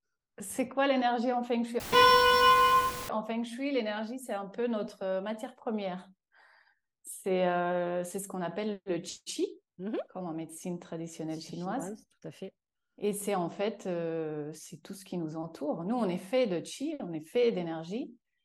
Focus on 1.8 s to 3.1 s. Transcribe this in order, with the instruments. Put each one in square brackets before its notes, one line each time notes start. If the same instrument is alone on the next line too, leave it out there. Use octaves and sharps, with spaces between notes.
[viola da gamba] B4 [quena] C6